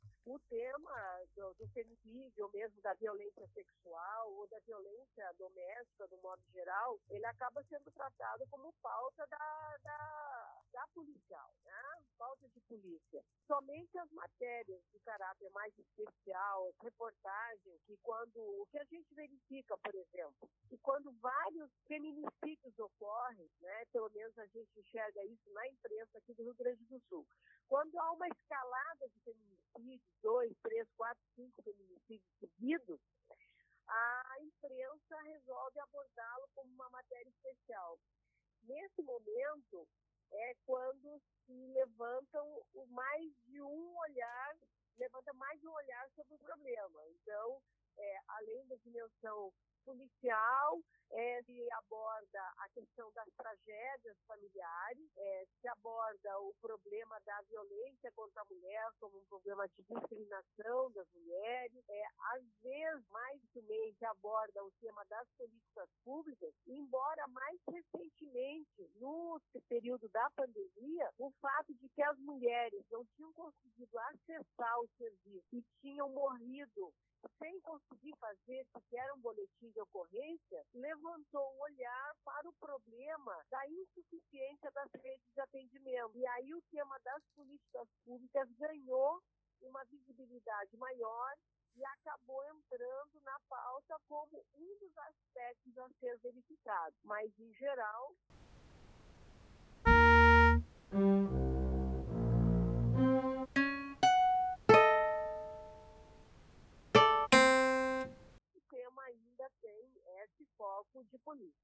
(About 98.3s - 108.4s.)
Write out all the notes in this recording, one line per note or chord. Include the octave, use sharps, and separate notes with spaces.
D#2 A#3 A#4
G3
C2
A#1
C4
C#4
F#5
A4 D#5
A4 D5
C4